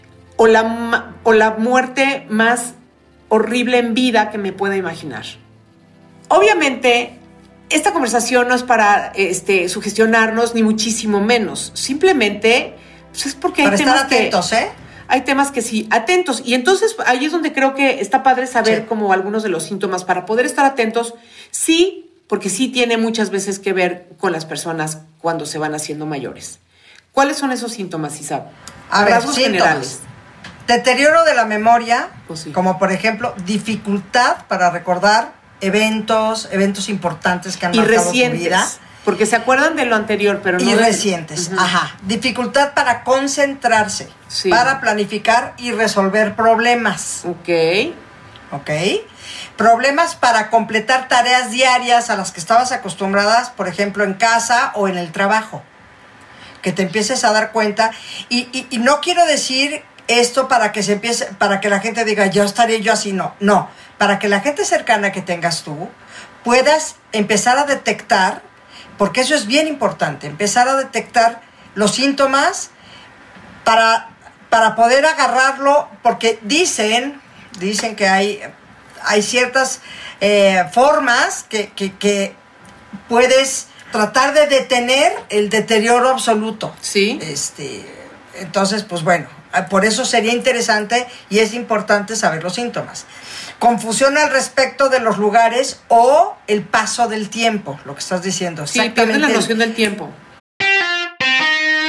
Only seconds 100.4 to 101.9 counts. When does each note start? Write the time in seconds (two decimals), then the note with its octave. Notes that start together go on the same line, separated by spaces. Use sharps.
100.61 G4
100.81 F4
101.21 C4
101.41 D#4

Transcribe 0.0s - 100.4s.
o la, o la muerte más horrible en vida que me pueda imaginar. Obviamente, esta conversación no es para este, sugestionarnos, ni muchísimo menos. Simplemente pues, es porque Para hay estar temas que- atentos, ¿eh? hay temas que sí, atentos. Y entonces ahí es donde creo que está padre saber Sí. como algunos de los síntomas para poder estar atentos. Sí, porque sí tiene muchas veces que ver con las personas cuando se van haciendo mayores. ¿Cuáles son esos síntomas, Isab? A ver, síntomas. generales. Deterioro de la memoria, Pues sí. como por ejemplo dificultad para recordar eventos, eventos importantes que han Y marcado tu recientes. vida. Porque se acuerdan de lo anterior, pero no. y de- recientes, ajá. Dificultad para concentrarse, Sí. para planificar y resolver problemas, Ok. ¿ok? Problemas para completar tareas diarias a las que estabas acostumbradas, por ejemplo, en casa o en el trabajo. Que te empieces a dar cuenta. Y, y- y no quiero decir esto para que se empiece, para que la gente diga, yo estaré yo así, no. No, para que la gente cercana que tengas tú puedas empezar a detectar, porque eso es bien importante, empezar a detectar los síntomas para, para poder agarrarlo, porque dicen, dicen que hay, hay ciertas eh, formas que, que- que puedes tratar de detener el deterioro absoluto. Sí. Este, entonces, pues bueno, por eso sería interesante y es importante saber los síntomas. Confusión al respecto de los lugares o el paso del tiempo, lo que estás diciendo. Sí, pierden la noción del tiempo.